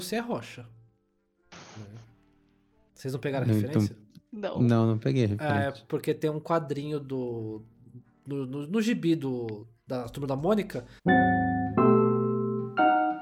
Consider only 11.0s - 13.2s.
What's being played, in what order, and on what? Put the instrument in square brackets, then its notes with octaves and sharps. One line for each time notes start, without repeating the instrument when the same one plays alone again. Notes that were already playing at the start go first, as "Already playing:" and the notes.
[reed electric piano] D#2 G#2 F#3 C4 F#5 A6
B2 A3 G4 C6 E6
D#4 F#5 F6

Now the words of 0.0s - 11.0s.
ou se é rocha. Né? Vocês não pegaram a Então, referência? Não. Não, não peguei. É, referência. porque tem um quadrinho do. No, no, no gibi do, da turma da Mônica,